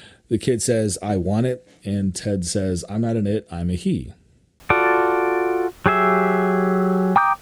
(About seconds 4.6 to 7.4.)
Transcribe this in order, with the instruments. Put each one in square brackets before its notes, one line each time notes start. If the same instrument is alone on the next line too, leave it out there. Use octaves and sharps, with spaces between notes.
[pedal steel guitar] F4 F#4 A4 D5
F#3 G4 G#4 E5
G5 A#5 D6 D#6 G6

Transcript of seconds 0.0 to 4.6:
The kid says, I want it. And Ted says, I'm not an it, I'm a he.